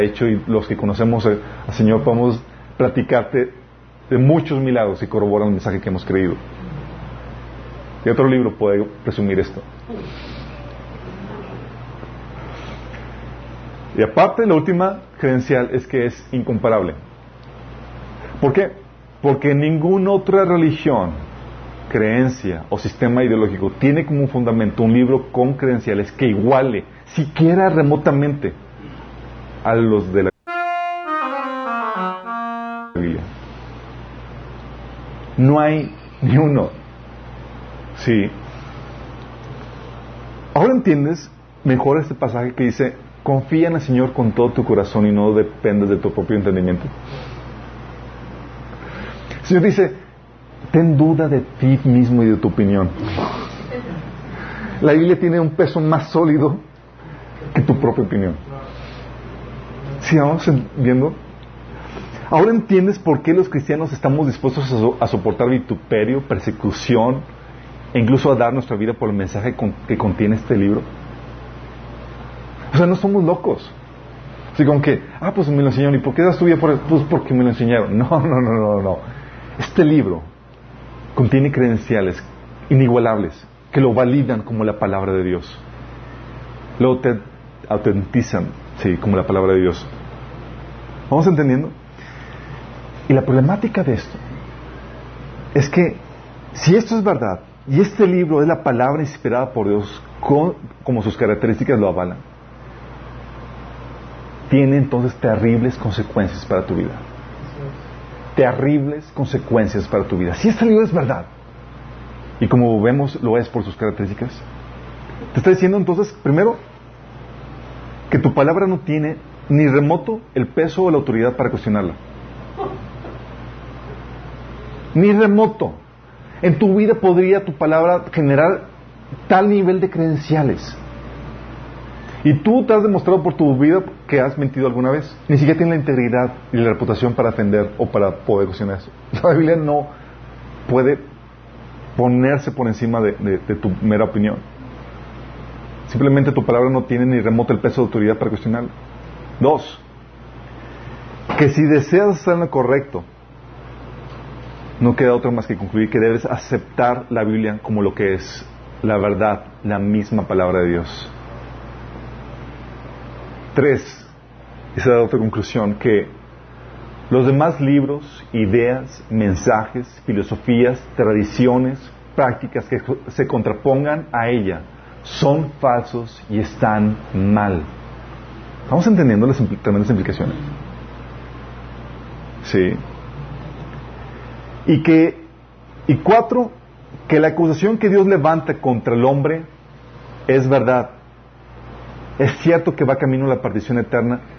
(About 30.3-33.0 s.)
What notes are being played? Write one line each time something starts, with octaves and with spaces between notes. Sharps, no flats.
F4
D#4
C4
C#4
C4
A#3
A3
F#3
A#3